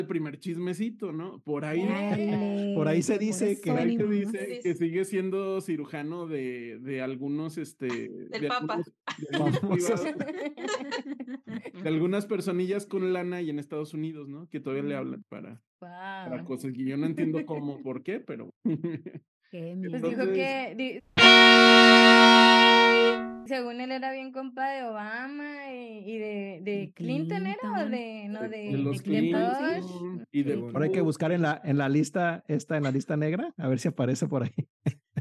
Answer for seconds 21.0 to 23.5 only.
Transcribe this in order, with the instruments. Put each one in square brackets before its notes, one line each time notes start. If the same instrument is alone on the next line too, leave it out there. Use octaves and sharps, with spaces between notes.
[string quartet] A#3 F#4 E5 [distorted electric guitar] A#4